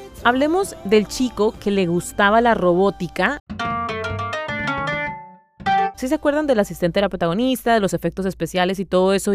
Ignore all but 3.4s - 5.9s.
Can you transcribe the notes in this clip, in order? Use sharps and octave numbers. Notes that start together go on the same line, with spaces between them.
F#2
A#3
E2
F2
F#2 A3
A#3
G2
A#3
D#4
A2 D4
D#3
D3 C#4
D#3
D4
E3
F#3
F3
F#3 G4
A4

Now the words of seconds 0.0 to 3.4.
Hablemos del chico que le gustaba la robótica.